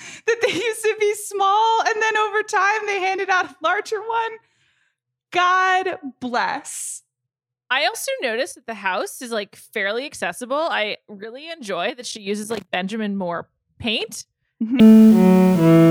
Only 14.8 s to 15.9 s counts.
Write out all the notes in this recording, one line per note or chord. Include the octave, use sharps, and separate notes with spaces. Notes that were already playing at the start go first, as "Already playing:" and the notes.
Already playing: A3
F#3
E3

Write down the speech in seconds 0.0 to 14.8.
that they used to be small and then over time they handed out a larger one god bless I also noticed that the house is like fairly accessible. I really enjoy that she uses like Benjamin Moore paint Mhm.